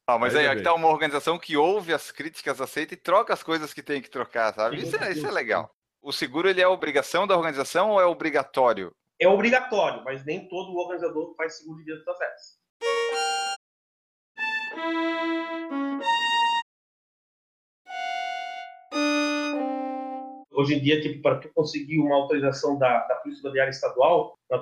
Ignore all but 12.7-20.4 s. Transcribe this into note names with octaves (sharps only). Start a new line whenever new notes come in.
A#4 C#5
G5 F6
A5
E4
C#4
A#5
F5 F#5
D4 D#6
C4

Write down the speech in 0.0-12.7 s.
Ó, mas Aí aí, aqui tá uma organização que ouve as críticas, aceita e troca as coisas que tem que trocar, sabe? Isso é, isso é legal. O seguro, ele é obrigação da organização ou é obrigatório? é obrigatório, mas nem todo organizador faz seguro de dos atletas.